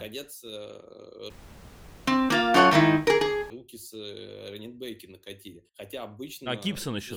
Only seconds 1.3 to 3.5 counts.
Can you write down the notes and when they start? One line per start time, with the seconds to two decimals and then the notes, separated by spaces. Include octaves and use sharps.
2.07 C4
2.30 A#3 F4 F5
2.54 F#2 F4 A4 C#5 F#5
2.71 G#2 D#3 D#4 E4
3.07 G#4 A#4
3.21 G#4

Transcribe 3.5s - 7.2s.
руки с раненбеки накатили. Хотя обычно... А Гибсон еще,